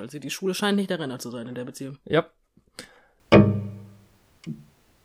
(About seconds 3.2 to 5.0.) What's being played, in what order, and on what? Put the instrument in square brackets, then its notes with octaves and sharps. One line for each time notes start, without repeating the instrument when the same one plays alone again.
[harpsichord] C2 G#2